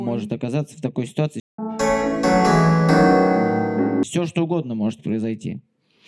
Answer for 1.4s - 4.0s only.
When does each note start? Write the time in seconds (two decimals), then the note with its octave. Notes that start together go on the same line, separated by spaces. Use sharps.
1.58 A3
1.80 A3 C#4
2.02 C#4 E4 B4
2.23 F#3 A3
2.45 E3 G#3 A3
2.89 D#3 F#3 C#4 E4 B4
3.33 A2
3.77 G#3 C#4 F#4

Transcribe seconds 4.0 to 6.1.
Все, что угодно может произойти.